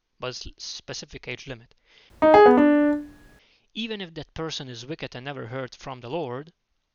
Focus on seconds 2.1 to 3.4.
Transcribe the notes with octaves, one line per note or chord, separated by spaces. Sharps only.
D#4
G#4
B3
D4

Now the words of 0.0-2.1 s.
but specific age limit.